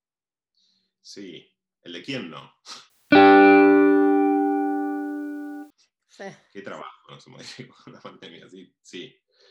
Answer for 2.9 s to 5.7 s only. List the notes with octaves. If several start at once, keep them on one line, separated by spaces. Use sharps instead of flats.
D4 G4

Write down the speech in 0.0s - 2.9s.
Sí. ¿El de quién no?